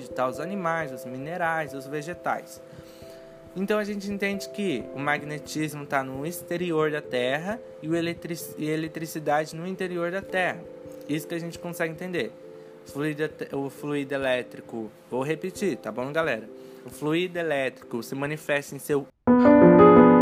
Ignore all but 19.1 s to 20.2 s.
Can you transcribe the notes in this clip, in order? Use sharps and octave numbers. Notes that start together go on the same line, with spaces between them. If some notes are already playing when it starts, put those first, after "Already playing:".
B3
D4
F3
G#4
B3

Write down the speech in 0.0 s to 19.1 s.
estão tá os animais, os minerais, os vegetais. Então a gente entende que o magnetismo está no exterior da Terra e, o eletric a eletricidade no interior da Terra. Isso que a gente consegue entender. O fluido, o fluido elétrico, vou repetir, tá bom, galera? O fluido elétrico se manifesta em seu